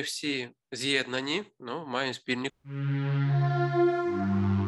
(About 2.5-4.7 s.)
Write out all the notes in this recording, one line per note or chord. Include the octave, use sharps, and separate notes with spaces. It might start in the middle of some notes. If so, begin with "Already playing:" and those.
C#3
F4
F4
G2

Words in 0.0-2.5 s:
всі з'єднані, ну, маємо спільні